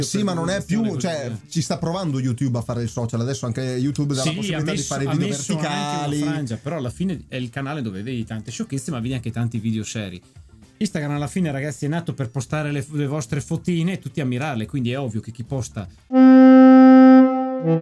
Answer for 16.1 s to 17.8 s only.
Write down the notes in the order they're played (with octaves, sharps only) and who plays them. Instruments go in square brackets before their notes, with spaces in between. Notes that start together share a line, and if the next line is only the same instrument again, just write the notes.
[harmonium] C4
E3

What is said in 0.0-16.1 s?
Sì, ma non è più, cioè, così. ci sta provando YouTube a fare il social. Adesso anche YouTube dà la Sì, ha possibilità di messo, fare ha video verticali. frangia, però alla fine è il canale dove vedi tante sciocchezze, ma vedi anche tanti video seri. Instagram alla fine, ragazzi, è nato per postare le, le vostre fotine e tutti ammirarle, quindi è ovvio che chi posta